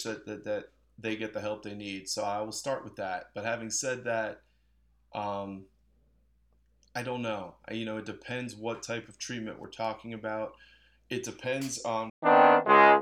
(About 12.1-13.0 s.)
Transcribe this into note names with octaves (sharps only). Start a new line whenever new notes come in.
D#3 B3 C4 D4
C#2 G#3